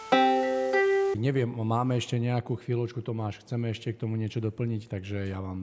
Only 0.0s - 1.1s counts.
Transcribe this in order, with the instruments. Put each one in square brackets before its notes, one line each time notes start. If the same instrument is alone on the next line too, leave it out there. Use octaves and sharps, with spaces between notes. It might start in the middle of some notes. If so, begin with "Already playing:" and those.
Already playing: [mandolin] A4
[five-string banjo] C4 [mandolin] G4
[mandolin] G4
G4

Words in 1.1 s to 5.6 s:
Neviem, máme ešte nejakú chvíľočku, Tomáš, chceme ešte k tomu niečo doplniť, takže ja vám